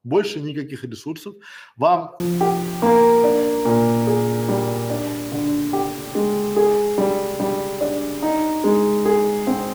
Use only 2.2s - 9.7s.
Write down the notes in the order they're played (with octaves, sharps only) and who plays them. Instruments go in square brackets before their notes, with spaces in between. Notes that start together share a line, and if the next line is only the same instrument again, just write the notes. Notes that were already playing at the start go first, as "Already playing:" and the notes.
Already playing: [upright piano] F3
G4
A#3
D4
A#2
G#4
G3
D4
D3
G4
G#3
G#4
G3
G3
D4
D#4
G#3
G#4
C4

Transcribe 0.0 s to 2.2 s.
Больше никаких ресурсов. Вам